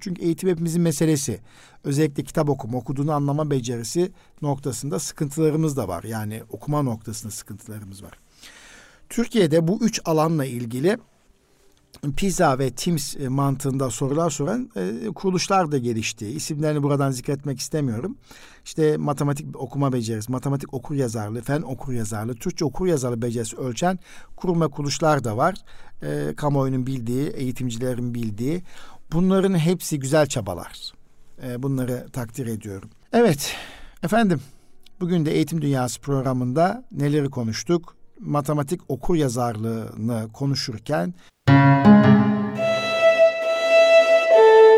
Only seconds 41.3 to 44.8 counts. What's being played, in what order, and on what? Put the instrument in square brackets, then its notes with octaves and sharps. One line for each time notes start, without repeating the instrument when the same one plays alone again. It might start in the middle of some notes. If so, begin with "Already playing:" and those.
[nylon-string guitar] C#3
G#3
C3
[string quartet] E5
E5
A4